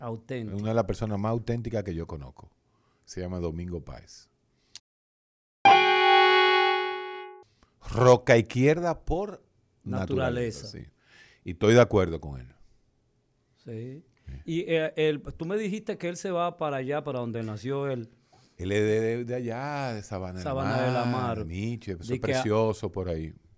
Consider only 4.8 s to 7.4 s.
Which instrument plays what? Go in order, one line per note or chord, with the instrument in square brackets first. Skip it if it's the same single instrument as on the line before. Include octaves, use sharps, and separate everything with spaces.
[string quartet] F#4 G#4 [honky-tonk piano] G5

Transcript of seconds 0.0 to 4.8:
Auténtico. Es una de las personas más auténticas que yo conozco. Se llama Domingo Páez.